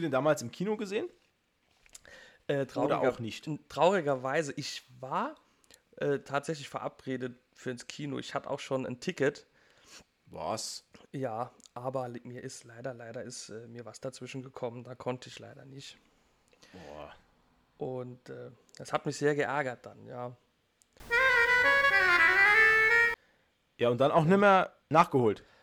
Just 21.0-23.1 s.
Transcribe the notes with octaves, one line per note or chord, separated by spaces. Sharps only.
A#4
C5
B4
A#4
B4
C#5
C#5
G4
F#4
F4
E4
F#4
G4
G#4
A4
A#4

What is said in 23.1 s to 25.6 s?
Ja, und dann auch nicht mehr nachgeholt.